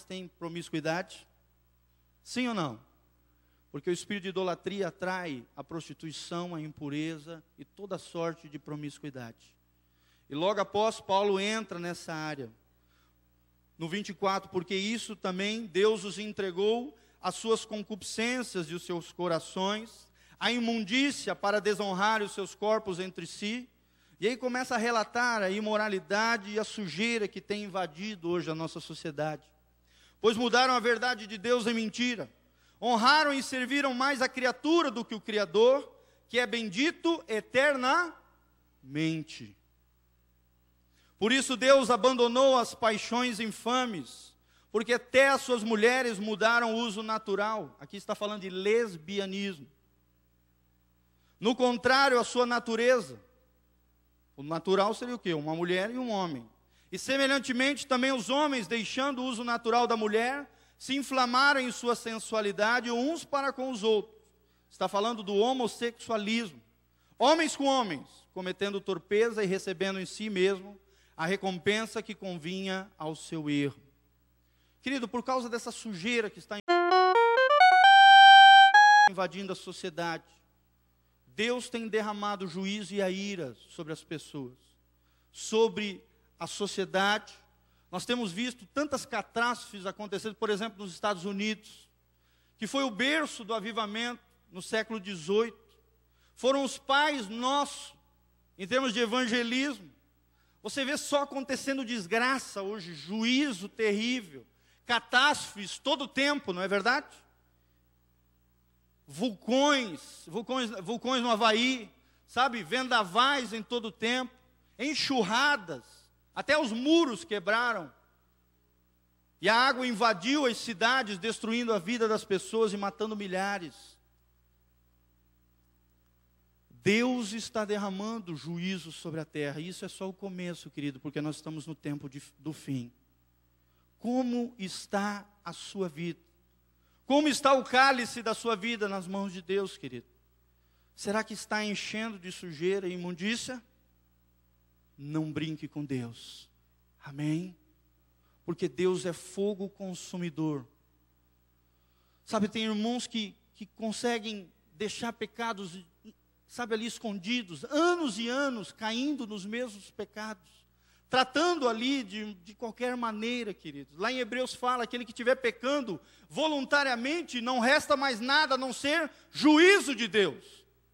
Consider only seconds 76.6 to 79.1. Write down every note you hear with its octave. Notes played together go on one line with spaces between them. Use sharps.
F4
F#4
A#4
C5
D5
F#5
F#5
G5
G#5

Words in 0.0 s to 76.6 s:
tem promiscuidade? Sim ou não? Porque o espírito de idolatria atrai a prostituição, a impureza e toda sorte de promiscuidade. E logo após, Paulo entra nessa área. No 24, porque isso também Deus os entregou as suas concupiscências e os seus corações, a imundícia para desonrar os seus corpos entre si. E aí começa a relatar a imoralidade e a sujeira que tem invadido hoje a nossa sociedade. Pois mudaram a verdade de Deus em mentira honraram e serviram mais a criatura do que o Criador, que é bendito eternamente. mente. Por isso Deus abandonou as paixões infames, porque até as suas mulheres mudaram o uso natural. Aqui está falando de lesbianismo. No contrário à sua natureza. O natural seria o quê? Uma mulher e um homem. E semelhantemente também os homens, deixando o uso natural da mulher, se inflamaram em sua sensualidade uns para com os outros. Está falando do homossexualismo. Homens com homens, cometendo torpeza e recebendo em si mesmo a recompensa que convinha ao seu erro. Querido, por causa dessa sujeira que está